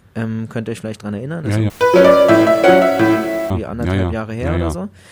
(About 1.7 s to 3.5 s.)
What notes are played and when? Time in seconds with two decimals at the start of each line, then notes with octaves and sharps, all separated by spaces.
1.81 B4
1.93 F#3 C#4
2.04 D5
2.28 A2 E5
2.47 E5
2.64 F#3 C#4 F#5
2.82 E5
2.99 A2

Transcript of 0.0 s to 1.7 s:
ähm, könnt ihr euch vielleicht dran erinnern, das ja, ist ja.